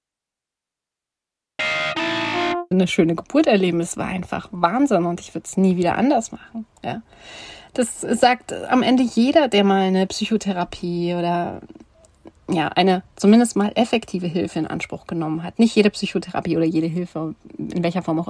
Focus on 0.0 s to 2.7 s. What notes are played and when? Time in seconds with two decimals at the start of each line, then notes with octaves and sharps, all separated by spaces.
1.60 D#5 F5
1.97 D#4 E4 A5
2.33 F4